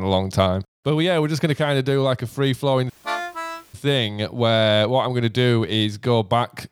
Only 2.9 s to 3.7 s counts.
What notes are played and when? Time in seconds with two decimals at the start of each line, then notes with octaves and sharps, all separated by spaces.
3.06 A3 D4 F4
3.35 E4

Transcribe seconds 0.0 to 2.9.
a long time. But yeah, we're just going to kind of do like a free flowing